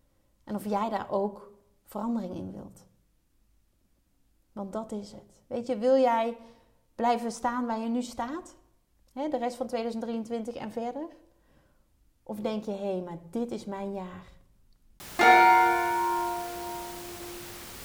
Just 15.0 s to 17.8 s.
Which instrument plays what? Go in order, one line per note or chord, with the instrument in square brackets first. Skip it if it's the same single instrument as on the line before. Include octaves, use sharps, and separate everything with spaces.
[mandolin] F4 A#4 F#5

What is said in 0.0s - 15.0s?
En of jij daar ook verandering in wilt. Want dat is het. Weet je, wil jij blijven staan waar je nu staat? De rest van 2023 en verder? Of denk je, hé, hey, maar dit is mijn jaar.